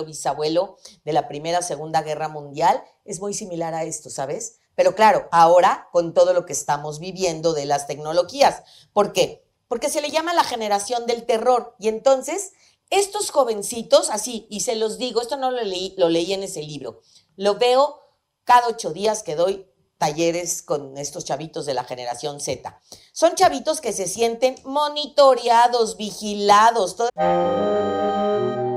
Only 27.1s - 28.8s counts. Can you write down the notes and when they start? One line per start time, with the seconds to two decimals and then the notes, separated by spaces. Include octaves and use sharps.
27.19 F3 D#5 G5
27.37 G2
27.56 G#3
27.74 G2
27.93 G#3
28.13 G#3
28.32 B2
28.51 B2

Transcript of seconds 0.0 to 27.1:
bisabuelo de la Primera, Segunda Guerra Mundial, es muy similar a esto, ¿sabes? Pero claro, ahora con todo lo que estamos viviendo de las tecnologías. ¿Por qué? porque se le llama la generación del terror. Y entonces, estos jovencitos, así, y se los digo, esto no lo leí, lo leí en ese libro, lo veo cada ocho días que doy talleres con estos chavitos de la generación Z. Son chavitos que se sienten monitoreados, vigilados, todo